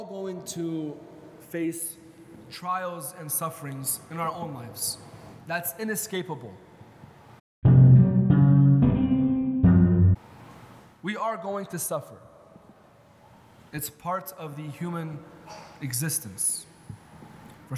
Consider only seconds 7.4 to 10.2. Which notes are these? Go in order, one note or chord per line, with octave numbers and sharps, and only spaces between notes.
B2 F3 G3 A#3
F#3 G3
C#3
D1 G2 G3 B3
C4
F#2 F3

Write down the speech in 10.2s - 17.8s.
We are going to suffer. It's part of the human existence. For